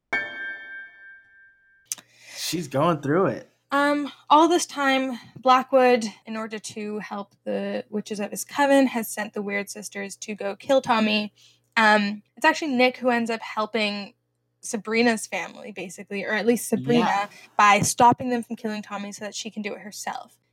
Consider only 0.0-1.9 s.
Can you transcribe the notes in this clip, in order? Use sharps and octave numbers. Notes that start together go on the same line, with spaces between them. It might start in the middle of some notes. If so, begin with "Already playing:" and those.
G6 A6 C#7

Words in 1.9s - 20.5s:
She's going through it. Um, all this time, Blackwood, in order to help the witches of his coven, has sent the Weird Sisters to go kill Tommy. Um, it's actually Nick who ends up helping Sabrina's family, basically, or at least Sabrina, Yeah. by stopping them from killing Tommy so that she can do it herself.